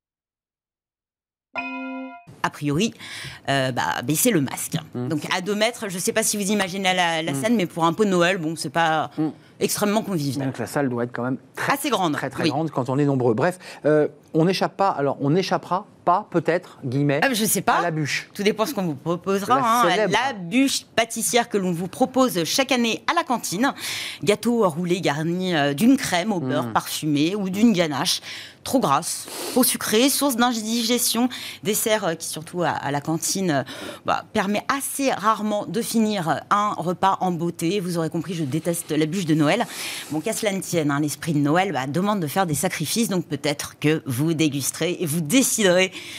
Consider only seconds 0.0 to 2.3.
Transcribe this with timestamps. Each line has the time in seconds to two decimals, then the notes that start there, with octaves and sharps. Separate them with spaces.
1.56 C4 F5 B5 D#7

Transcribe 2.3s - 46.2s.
a priori, bah, baisser le masque. Mmh. Donc à deux mètres, je ne sais pas si vous imaginez la, mmh. scène, mais pour un pot de Noël, bon, c'est pas... Mmh extrêmement convivial. Donc la salle doit être quand même très, assez grande, très très grande quand on est nombreux. Bref, euh, on n'échappe pas. Alors on n'échappera pas, peut-être, guillemets, ah, je sais pas. à la bûche. Tout dépend ce qu'on vous proposera. La, hein. la bûche pâtissière que l'on vous propose chaque année à la cantine. Gâteau roulé garni euh, d'une crème au beurre mmh. parfumé ou d'une ganache trop grasse, trop sucrée, source d'indigestion, dessert euh, qui surtout à, la cantine bah, permet assez rarement de finir un repas en beauté. Vous aurez compris, je déteste la bûche de Noël. Bon, qu'à cela ne tienne, hein, l'esprit de Noël bah, demande de faire des sacrifices, donc peut-être que vous dégusterez et vous déciderez